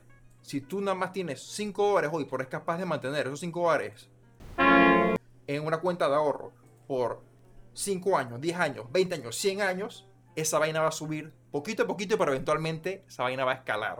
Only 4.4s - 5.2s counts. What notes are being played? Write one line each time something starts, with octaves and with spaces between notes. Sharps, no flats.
F#2 F3 A3 C#4 F4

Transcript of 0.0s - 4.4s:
si tú nada más tienes 5 dólares hoy, pero eres capaz de mantener esos 5 dólares